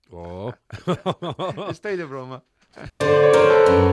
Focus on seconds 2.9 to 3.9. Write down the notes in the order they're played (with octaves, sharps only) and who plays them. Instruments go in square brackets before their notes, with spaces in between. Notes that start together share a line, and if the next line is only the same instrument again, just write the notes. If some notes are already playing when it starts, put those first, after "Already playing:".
[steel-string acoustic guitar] D3 [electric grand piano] C5 D5
[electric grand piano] D5
C#5
[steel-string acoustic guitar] D3 [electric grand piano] A#4 C5
[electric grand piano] A4 B4
[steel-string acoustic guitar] F#2